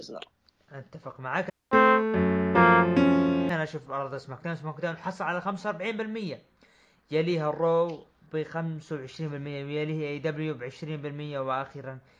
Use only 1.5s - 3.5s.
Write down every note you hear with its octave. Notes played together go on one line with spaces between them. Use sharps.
A3 C4
F#2
F3 A#3
C#4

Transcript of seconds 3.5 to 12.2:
أنا أشوف عرض SmackDown. SmackDown حصل على 45% يليها ال Raw ب 25% ويليها AEW ب 20% وأخيرا